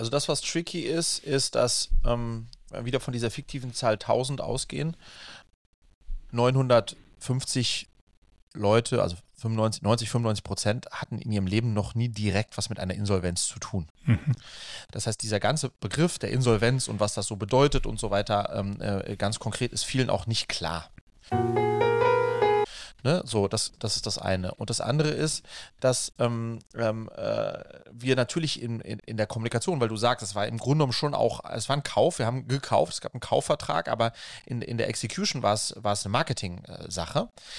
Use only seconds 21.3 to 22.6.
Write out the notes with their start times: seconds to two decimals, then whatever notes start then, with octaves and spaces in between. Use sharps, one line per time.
21.32 A#2 F#4
21.56 G#4
21.81 A#4
22.01 B4
22.05 A#4
22.42 G#4